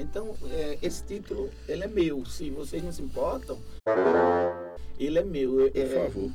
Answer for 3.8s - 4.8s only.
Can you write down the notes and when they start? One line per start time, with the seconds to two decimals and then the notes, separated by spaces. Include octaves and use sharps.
3.86 A2
3.95 F#2
4.03 E2
4.12 F2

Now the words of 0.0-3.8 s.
Então, é, esse título, ele é meu. Se vocês não se importam,